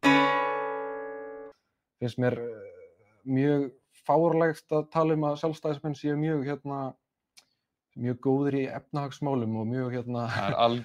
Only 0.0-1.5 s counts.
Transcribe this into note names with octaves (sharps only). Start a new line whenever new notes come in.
D3 C#4 B4